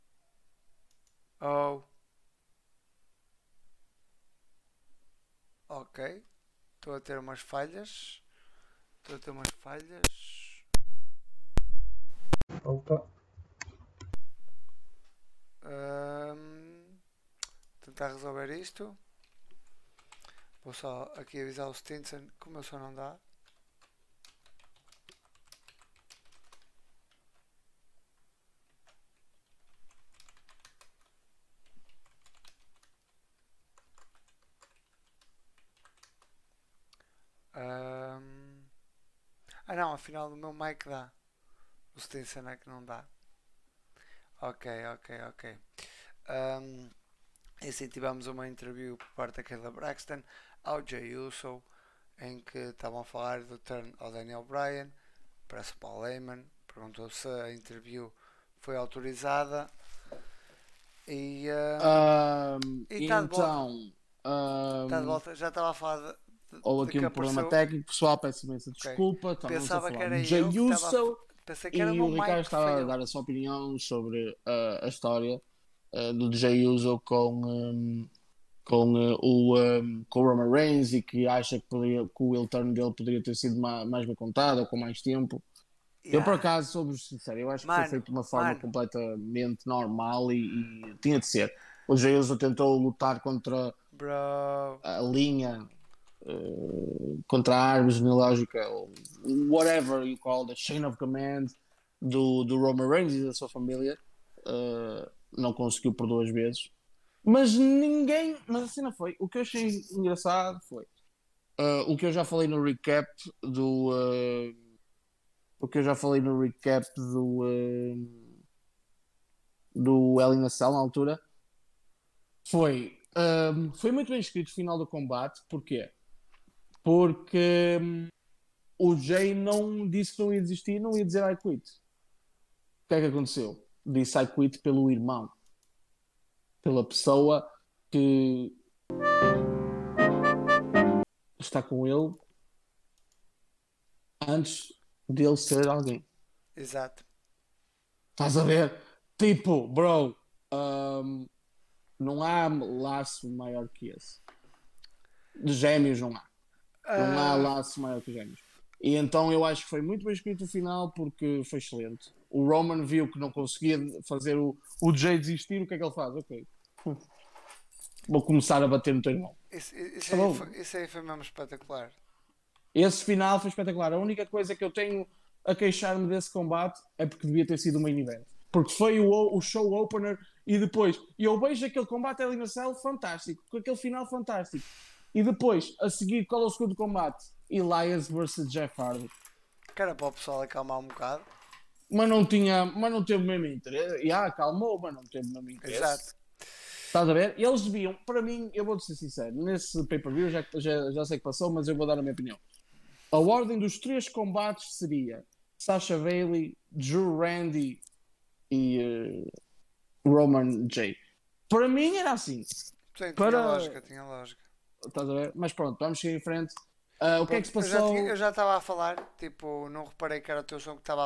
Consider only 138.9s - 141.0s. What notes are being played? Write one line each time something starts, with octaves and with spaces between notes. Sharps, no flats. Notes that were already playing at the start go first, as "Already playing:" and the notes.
Already playing: C3 F3 C4 D#4
D5
D2 C3 G3
D3 G#3 C4 F4 D#5
D5
D5
G#2 G3 D4 F4 D#5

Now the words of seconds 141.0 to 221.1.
está com ele antes dele ser alguém. Exato. Estás a ver? Tipo, bro, um, não há laço maior que esse. De gêmeos não há. Não há Ah, laço maior que gêmeos. E então eu acho que foi muito bem escrito o final porque foi excelente. O Roman viu que não conseguia fazer o, o Jay desistir, o que é que ele faz? Ok. Vou começar a bater no teu irmão. isso, isso, Tá aí foi, isso aí foi mesmo espetacular. Esse final foi espetacular. A única coisa que eu tenho a queixar-me desse combate é porque devia ter sido o main event. Porque foi o, o show opener e depois. E eu vejo aquele combate na cela fantástico, com aquele final fantástico. E depois, a seguir, qual é o segundo combate? Elias versus Jeff Hardy. Que era para o pessoal acalmar um bocado. Mas não tinha, mas não teve o mesmo interesse. E ah, acalmou, mas não teve o mesmo interesse. Exato. Estás a ver? Eles deviam, para mim, eu vou ser sincero, nesse pay-per-view já, já, já sei que passou, mas eu vou dar a minha opinião. A ordem dos três combates seria Sasha Bailey, Drew Randy e eh, Roman J. Para mim era assim, Sim, tinha Para- lógica, tinha lógica. estás a ver? Mas pronto, vamos seguir em frente. Ah, o que é que se passou? Eu já estava a falar, tipo, não reparei que era o teu som que estava